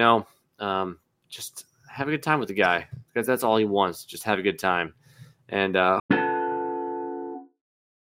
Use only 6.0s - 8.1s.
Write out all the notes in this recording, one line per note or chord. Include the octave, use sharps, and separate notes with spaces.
C#4 F4 A4 B4 F#5 A5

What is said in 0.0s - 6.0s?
know, um, just have a good time with the guy because that's all he wants. Just have a good time. And uh,